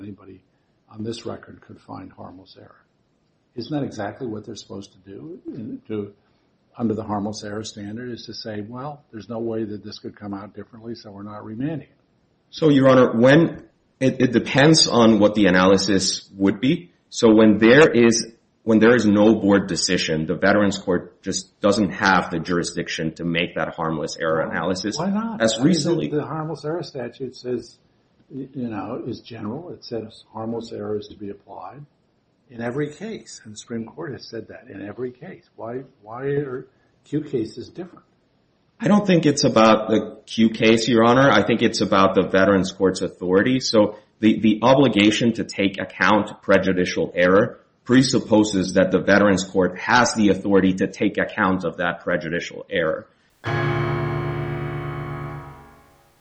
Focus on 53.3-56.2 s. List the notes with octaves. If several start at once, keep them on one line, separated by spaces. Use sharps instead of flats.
F#1 D2 A#2 G#6